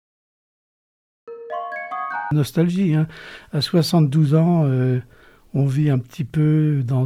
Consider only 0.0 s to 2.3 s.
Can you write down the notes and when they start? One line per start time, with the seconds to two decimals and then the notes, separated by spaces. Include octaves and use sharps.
1.28 A#4
1.50 D#5 F5 C6 C#6
1.72 G#6 C#7
1.91 F#5 C#6 D#6
2.11 G#5 A#5 F#6 G6